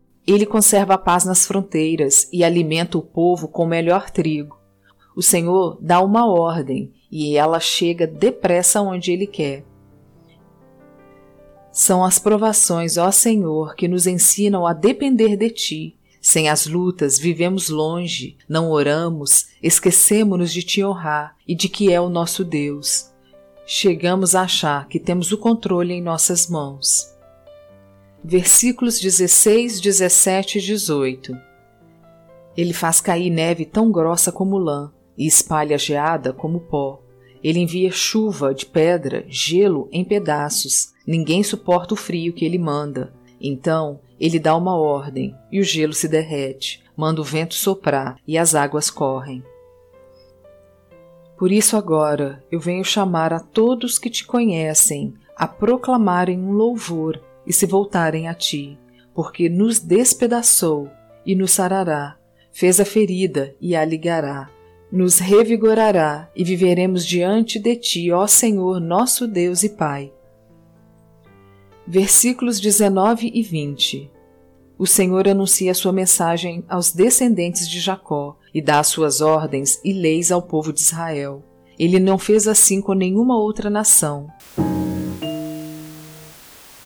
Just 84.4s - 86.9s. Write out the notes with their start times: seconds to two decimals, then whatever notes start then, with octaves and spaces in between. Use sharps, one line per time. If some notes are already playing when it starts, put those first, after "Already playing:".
84.57 F1 F#2 D#4 G#5
85.22 D#3 E5 F7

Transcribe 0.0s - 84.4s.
Ele conserva a paz nas fronteiras e alimenta o povo com o melhor trigo. O Senhor dá uma ordem e ela chega depressa onde Ele quer. São as provações, ó Senhor, que nos ensinam a depender de Ti. Sem as lutas, vivemos longe, não oramos, esquecemos-nos de Te honrar e de que é o nosso Deus. Chegamos a achar que temos o controle em nossas mãos. Versículos 16, 17 e 18 Ele faz cair neve tão grossa como lã e espalha geada como pó. Ele envia chuva de pedra, gelo em pedaços. Ninguém suporta o frio que ele manda. Então ele dá uma ordem e o gelo se derrete, manda o vento soprar e as águas correm. Por isso agora eu venho chamar a todos que te conhecem a proclamarem um louvor e se voltarem a ti, porque nos despedaçou e nos sarará, fez a ferida e a ligará nos revigorará e viveremos diante de ti, ó Senhor, nosso Deus e Pai. Versículos 19 e 20 O Senhor anuncia sua mensagem aos descendentes de Jacó e dá as suas ordens e leis ao povo de Israel. Ele não fez assim com nenhuma outra nação.